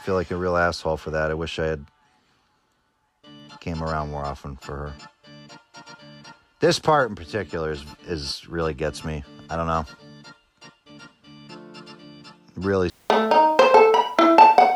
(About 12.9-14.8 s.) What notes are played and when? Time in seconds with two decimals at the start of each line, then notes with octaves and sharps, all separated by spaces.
13.10 A3
13.31 D#4
13.59 C5
13.74 A4
13.94 B5
14.19 E4
14.38 A5
14.58 F#5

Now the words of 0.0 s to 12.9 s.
feel like a real asshole for that. I wish I had came around more often for her. This part in particular is, is really gets me. I don't know. Really